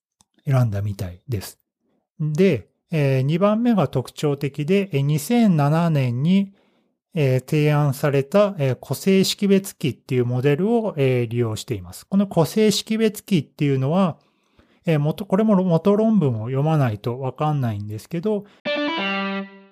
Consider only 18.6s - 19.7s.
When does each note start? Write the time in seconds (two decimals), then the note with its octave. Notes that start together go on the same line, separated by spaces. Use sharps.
18.66 D4
18.77 D4
18.88 E4
18.98 G3